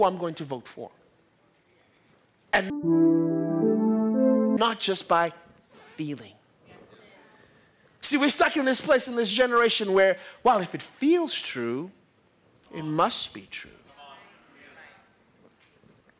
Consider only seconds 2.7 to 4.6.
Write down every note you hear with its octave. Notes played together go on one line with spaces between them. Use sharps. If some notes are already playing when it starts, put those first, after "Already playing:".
Already playing: D4
E3 E4
E3 E4
D4
G4
E3 E4
G3 G4
A3 A4
A3 A4
C4 C5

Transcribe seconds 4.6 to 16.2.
not just by feeling. See, we're stuck in this place in this generation where, well, if it feels true, it must be true.